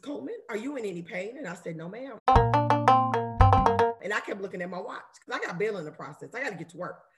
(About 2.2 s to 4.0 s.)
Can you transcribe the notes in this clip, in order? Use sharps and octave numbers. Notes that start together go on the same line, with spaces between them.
C4
A#2 A#3
D4
D4
C4
A#3
G2 C4
G2 C4
A#3
A#3